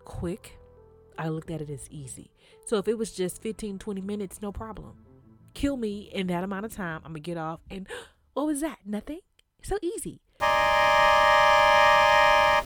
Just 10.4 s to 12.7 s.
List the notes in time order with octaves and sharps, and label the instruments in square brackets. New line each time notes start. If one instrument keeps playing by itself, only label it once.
[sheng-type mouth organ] D5 D#5 G#5 A#5 C6 D6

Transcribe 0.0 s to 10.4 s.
quick, I looked at it as easy. So if it was just 15, 20 minutes, no problem. Kill me in that amount of time. I'm going to get off. And what was that? Nothing? So easy,